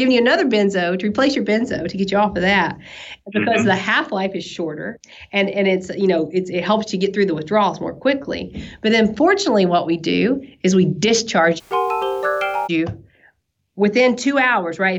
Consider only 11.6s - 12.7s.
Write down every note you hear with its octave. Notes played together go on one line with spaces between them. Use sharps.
G4 A#4 F#5 G#5 C6 D#7
A5 E6 D#7
G4 C5 G7
D5 D6 E6 F#6 G#6
G5 F6 C7 D7 E7 G7
G#5 A#5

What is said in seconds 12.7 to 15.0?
you within two hours, right?